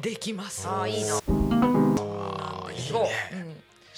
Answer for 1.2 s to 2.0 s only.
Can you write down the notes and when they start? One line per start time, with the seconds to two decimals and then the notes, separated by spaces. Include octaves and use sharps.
1.28 C3 D#3 G#3 B3
1.40 B3
1.51 A#3
1.62 B3
1.74 C3 D#3 G#3